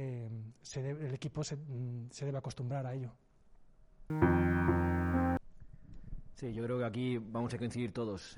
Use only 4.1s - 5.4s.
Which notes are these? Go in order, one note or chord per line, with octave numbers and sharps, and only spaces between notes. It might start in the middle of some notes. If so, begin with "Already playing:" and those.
Already playing: D#3
F2
F2
C4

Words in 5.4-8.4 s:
Sí, yo creo que aquí vamos a coincidir todos.